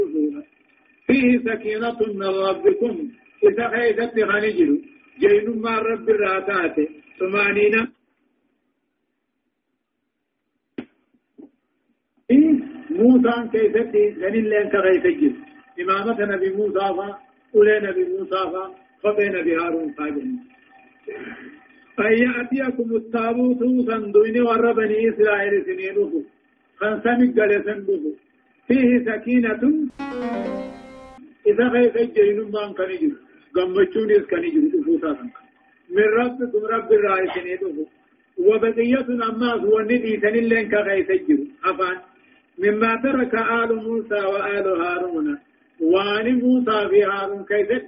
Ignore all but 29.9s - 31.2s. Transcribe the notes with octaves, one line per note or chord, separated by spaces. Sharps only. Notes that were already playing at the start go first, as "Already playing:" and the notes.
C#4
B3
A#3
G3
C4